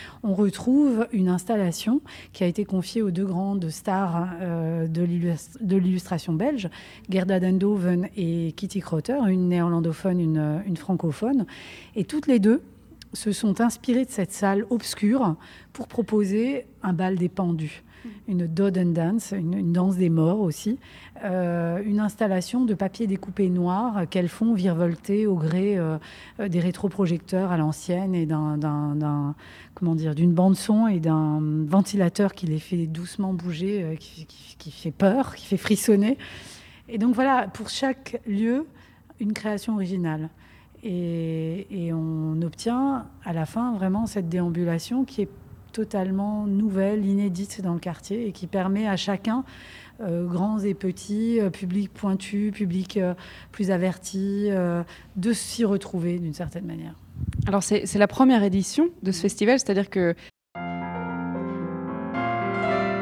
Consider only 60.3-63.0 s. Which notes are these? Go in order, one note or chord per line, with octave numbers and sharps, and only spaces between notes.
F2 F5
F2
A#4
F2
G3 C5
E3
A2
A#2 F5
G3
F5
E5
G3 D5
E5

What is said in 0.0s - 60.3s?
On retrouve une installation qui a été confiée aux deux grandes stars euh, de l'illustration belge, Gerda Dendoven et Kitty Crotter, une néerlandophone, une, une francophone. Et toutes les deux se sont inspirées de cette salle obscure pour proposer un bal des pendus une Dodden Dance, une, danse des morts aussi, euh, une installation de papier découpé noir qu'elles font virevolter au gré euh, des rétroprojecteurs à l'ancienne et d'une bande son et d'un ventilateur qui les fait doucement bouger, euh, qui, fait peur, qui fait frissonner. Et donc voilà, pour chaque lieu, une création originale. Et, on obtient à la fin vraiment cette déambulation qui est totalement nouvelle, inédite dans le quartier et qui permet à chacun, euh, grands et petits, euh, public pointu, public euh, plus averti, de s'y retrouver d'une certaine manière. Alors c'est la première édition de ce festival, c'est-à-dire que